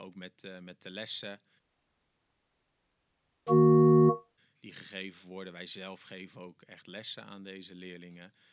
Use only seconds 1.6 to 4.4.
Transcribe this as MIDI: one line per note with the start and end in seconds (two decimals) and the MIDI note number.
3.49 4.08 51
3.49 4.08 58
3.49 4.08 66